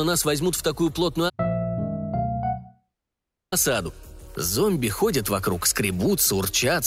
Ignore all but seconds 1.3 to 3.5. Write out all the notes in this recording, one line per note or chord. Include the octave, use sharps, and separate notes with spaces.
A#1 A#2 F3 E5
G1 F#2 D#3 G#3
C#2 B2 F#3 A3 F5
F#5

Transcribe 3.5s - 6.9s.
осаду. Зомби ходят вокруг, скребутся, урчат,